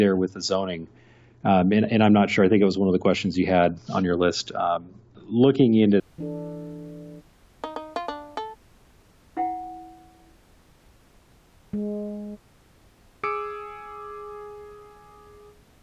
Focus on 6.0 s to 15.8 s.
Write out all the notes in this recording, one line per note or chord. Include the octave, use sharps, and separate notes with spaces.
E3 D4 A4
D#4
D#4
F4
D4
A4
E4 F#5 G5
G#3
G#4 D6 E6 C#7 D7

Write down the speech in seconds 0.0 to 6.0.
there with the zoning, um, and, and, I'm not sure. I think it was one of the questions you had on your list. Um, looking into